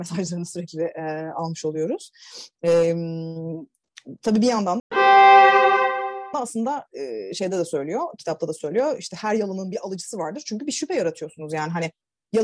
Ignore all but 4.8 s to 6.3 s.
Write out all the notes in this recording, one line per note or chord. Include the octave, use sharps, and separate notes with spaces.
G4 C5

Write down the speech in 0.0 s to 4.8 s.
mesajlarını sürekli almış oluyoruz. E, tabii bir yandan